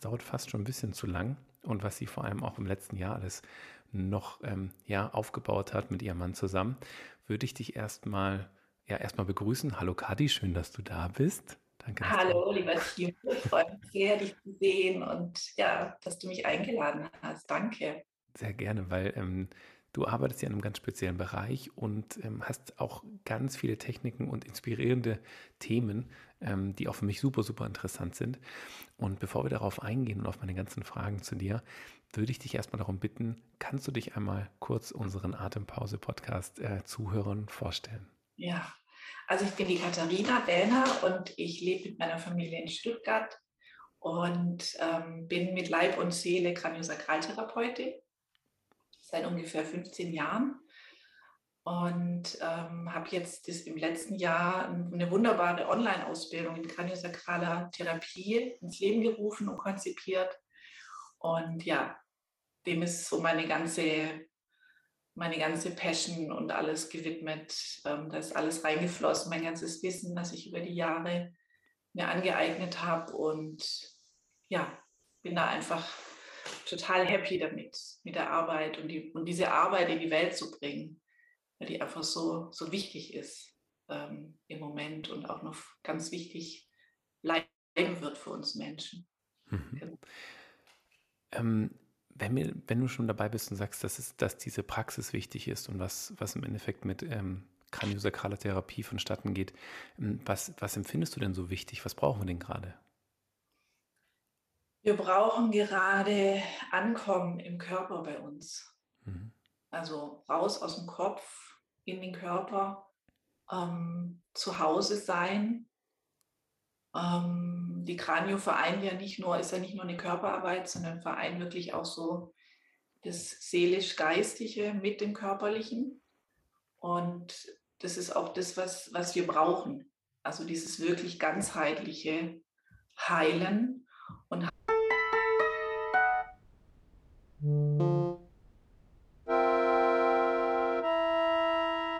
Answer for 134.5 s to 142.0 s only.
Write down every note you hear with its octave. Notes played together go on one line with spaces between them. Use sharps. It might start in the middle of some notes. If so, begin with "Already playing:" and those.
A4
B5
A4
D#5
F#5
D3
F3
C4 F4 A#4 E5 G5
E4 E5 A#5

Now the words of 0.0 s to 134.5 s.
dauert fast schon ein bisschen zu lang und was sie vor allem auch im letzten Jahr alles noch ähm, ja, aufgebaut hat mit ihrem Mann zusammen, würde ich dich erstmal ja, erstmal begrüßen. Hallo Kathi, schön, dass du da bist. Danke. Hallo, lieber Team. Ich freue mich sehr, dich zu sehen und ja, dass du mich eingeladen hast. Danke. Sehr gerne, weil ähm, du arbeitest ja in einem ganz speziellen Bereich und ähm, hast auch ganz viele Techniken und inspirierende Themen, ähm, die auch für mich super, super interessant sind. Und bevor wir darauf eingehen und auf meine ganzen Fragen zu dir, würde ich dich erstmal darum bitten, kannst du dich einmal kurz unseren Atempause-Podcast-Zuhörern äh, vorstellen? Ja, also ich bin die Katharina Bähner und ich lebe mit meiner Familie in Stuttgart und ähm, bin mit Leib und Seele Kraniosakraltherapeutin seit ungefähr 15 Jahren und ähm, habe jetzt das im letzten Jahr eine wunderbare Online-Ausbildung in kraniosakraler Therapie ins Leben gerufen und konzipiert. Und ja, dem ist so meine ganze meine ganze Passion und alles gewidmet. Ähm, da ist alles reingeflossen, mein ganzes Wissen, das ich über die Jahre mir angeeignet habe. Und ja, bin da einfach total happy damit, mit der Arbeit und, die, und diese Arbeit in die Welt zu bringen, weil die einfach so, so wichtig ist ähm, im Moment und auch noch ganz wichtig bleiben wird für uns Menschen. Mhm. Genau. Ähm, wenn, wir, wenn du schon dabei bist und sagst, dass, es, dass diese Praxis wichtig ist und was, was im Endeffekt mit ähm, kraniosakraler Therapie vonstatten geht, ähm, was, was empfindest du denn so wichtig? Was brauchen wir denn gerade? Wir brauchen gerade Ankommen im Körper bei uns. Mhm. Also raus aus dem Kopf in den Körper, ähm, zu Hause sein, ähm, die Kranio vereint ja nicht nur, ist ja nicht nur eine Körperarbeit, sondern vereint wirklich auch so das seelisch-geistige mit dem körperlichen. Und das ist auch das, was, was wir brauchen. Also dieses wirklich ganzheitliche Heilen. Und